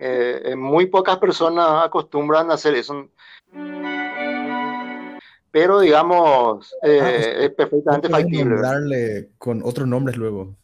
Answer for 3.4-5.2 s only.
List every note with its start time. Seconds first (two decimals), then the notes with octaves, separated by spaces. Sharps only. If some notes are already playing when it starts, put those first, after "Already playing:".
3.52 F#3 D4
3.83 F#5 B5
4.15 D3 B3 D4 D5 F#5
4.47 F#5 B5
4.78 F#3 D4